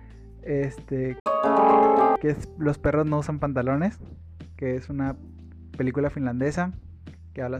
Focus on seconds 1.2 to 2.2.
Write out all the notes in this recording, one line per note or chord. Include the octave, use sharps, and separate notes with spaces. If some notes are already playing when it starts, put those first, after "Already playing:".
C#5 D#5
C#3 A3
G3
G#4 C5 C#5
A4
C3 G4 G#4